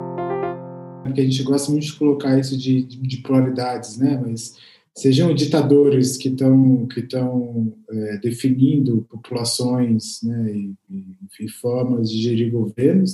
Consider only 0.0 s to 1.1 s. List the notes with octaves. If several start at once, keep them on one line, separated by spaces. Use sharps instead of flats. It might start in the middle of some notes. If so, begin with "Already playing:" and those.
Already playing: C3 F3
F4
G4
F4